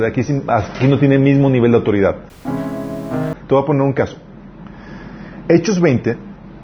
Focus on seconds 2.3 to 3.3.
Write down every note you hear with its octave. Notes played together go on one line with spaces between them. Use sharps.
C3 E3 G#3 C#4 E4
C3 D#3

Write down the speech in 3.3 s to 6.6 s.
Te voy a poner un caso. Hechos 20